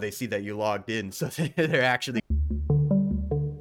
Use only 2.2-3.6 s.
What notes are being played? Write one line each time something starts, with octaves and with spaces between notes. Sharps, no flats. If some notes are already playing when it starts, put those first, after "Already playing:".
D2
D2
D3
G3
D2
D3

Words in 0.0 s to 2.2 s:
they see that you logged in, so they're actually